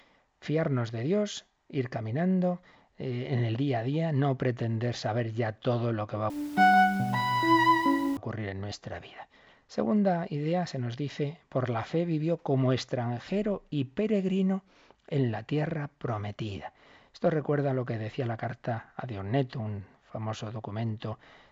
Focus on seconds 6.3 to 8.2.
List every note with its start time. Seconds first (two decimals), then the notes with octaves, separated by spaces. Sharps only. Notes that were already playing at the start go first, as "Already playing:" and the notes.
Already playing: D4
6.57 G3 F#5
7.00 B2
7.14 B5
7.43 E4
7.86 C#4